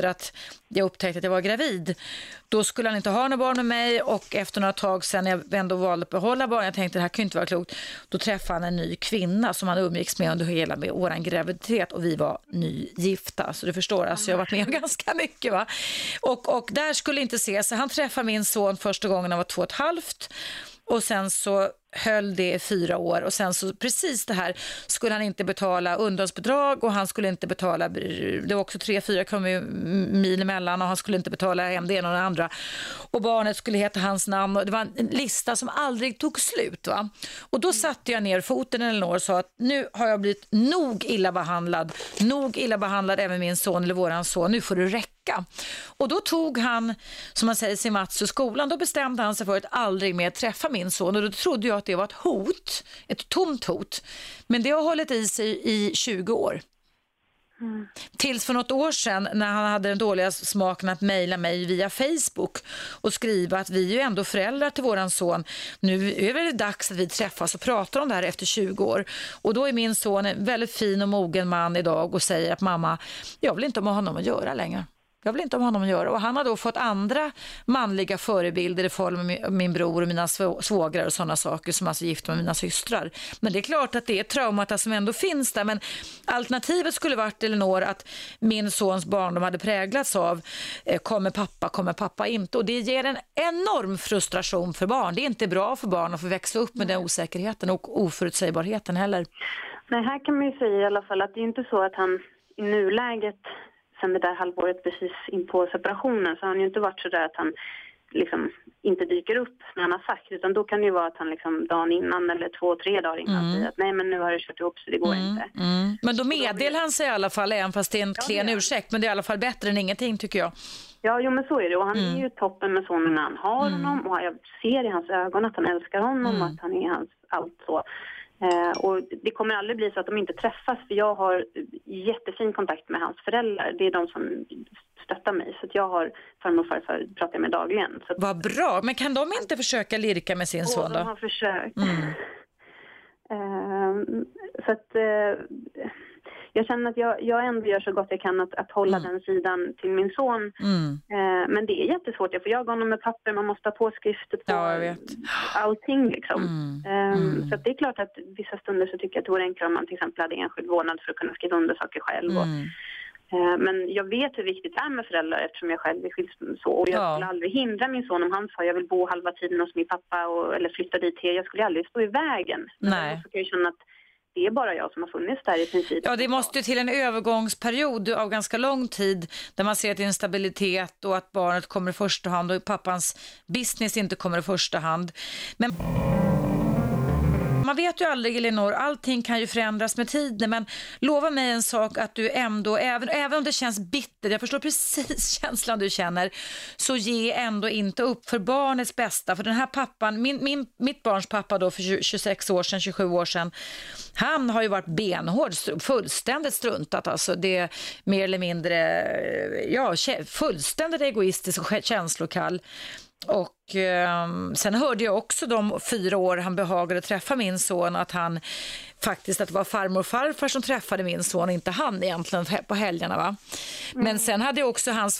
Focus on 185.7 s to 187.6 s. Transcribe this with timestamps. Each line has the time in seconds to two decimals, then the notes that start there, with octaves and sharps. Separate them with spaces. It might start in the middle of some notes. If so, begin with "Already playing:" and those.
Already playing: F3
185.79 E1
185.95 E1
186.12 D2 G3
186.28 D3
186.43 E1 G3
186.60 E1 A3
186.75 D2 A#3
186.92 C3 F3
187.08 D2 D3
187.23 C3 E3
187.34 G3
187.40 C3 F3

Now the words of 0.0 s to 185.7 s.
att jag upptäckte att jag var gravid, då skulle han inte ha några barn med mig och efter några tag sen när jag ändå valde att behålla barn, jag tänkte det här kan inte vara klokt, då träffade han en ny kvinna som han umgicks med under hela med våran graviditet och vi var nygifta. Så du förstår, alltså jag har varit med om ganska mycket. Va? Och, och där skulle inte ses, han träffade min son första gången han var två och ett halvt och sen så höll det i fyra år och sen så precis det här skulle han inte betala underhållsbidrag och han skulle inte betala, det var också tre, fyra mil emellan och han skulle inte betala hem det ena och det andra. Och barnet skulle heta hans namn och det var en lista som aldrig tog slut. Va? Och då satte jag ner foten Elinor och sa att nu har jag blivit nog illa behandlad, nog illa behandlad även min son eller våran son, nu får det räcka. Och då tog han, som man säger, sin Mats ur skolan, då bestämde han sig för att aldrig mer träffa min son och då trodde jag att det var ett hot, ett tomt hot. Men det har hållit i sig i 20 år. Tills för något år sedan när han hade den dåliga smaken att mejla mig via Facebook och skriva att vi är ju ändå föräldrar till våran son. Nu är det dags att vi träffas och pratar om det här efter 20 år. Och då är min son en väldigt fin och mogen man idag och säger att mamma, jag vill inte ha med honom att göra längre. Jag vill inte ha honom att göra. Och han har då fått andra manliga förebilder i form av min- bror och mina svå- svågrar och sådana saker som alltså är gifta med mina systrar. Men det är klart att det är traumat som ändå finns där. Men alternativet skulle varit, Elinor, att min sons barndom hade präglats av eh, kommer pappa, kommer pappa inte. Och det ger en enorm frustration för barn. Det är inte bra för barn att få växa upp med den osäkerheten och oförutsägbarheten heller. Nej, här kan man ju säga i alla fall att det är inte så att han i nuläget, sen det där halvåret precis in på separationen, så har han ju inte varit så där att han liksom inte dyker upp när han har sagt. Utan då kan det ju vara att han liksom dagen innan eller två, tre dagar innan Mm. säger att nej men nu har det kört ihop så det går inte. Mm. Men då meddelar han sig i alla fall, även fast det är en Ja, klen ursäkt. Men det är i alla fall bättre än ingenting tycker jag. Ja, jo men så är det. Och han Mm. är ju toppen med sonen när han har honom. Och jag ser i hans ögon att han älskar honom och att han är hans allt så. Eh, och det kommer aldrig bli så att de inte träffas för jag har jättefin kontakt med hans föräldrar. Det är de som stöttar mig. Så jag har farmor och farfar pratar jag med dagligen. Så Vad bra. Men kan de inte försöka lirka med sin son de då? har försökt. Mm. Eh, så att eh, jag känner att jag, jag ändå gör så gott jag kan att, att hålla den sidan till min son. Mm. Eh, men det är jättesvårt. Jag får jaga honom med papper, man måste ha påskrifter på Ja, allting. Liksom. Mm. Eh, Mm. Så det är klart att vissa stunder så tycker jag att det vore enklare om man till exempel hade enskild vårdnad för att kunna skriva under saker själv. Och, Mm. eh, men jag vet hur viktigt det är med föräldrar eftersom jag själv är skilsmässa. Och jag Ja. skulle aldrig hindra min son om han sa jag vill bo halva tiden hos min pappa och, eller flytta dit. till. Jag skulle aldrig stå i vägen. Men Nej. däremot så kan jag känna att det är bara jag som har funnits där i princip. Ja, det måste ju till en övergångsperiod av ganska lång tid där man ser att det är en stabilitet och att barnet kommer i första hand och pappans business inte kommer i första hand. Men